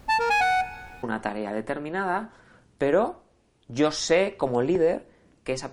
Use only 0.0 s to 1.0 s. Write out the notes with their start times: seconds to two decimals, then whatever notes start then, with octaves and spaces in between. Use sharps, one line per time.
0.09 A5
0.19 A#4
0.30 G#5
0.41 F#5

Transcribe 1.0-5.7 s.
una tarea determinada, pero yo sé como líder que esa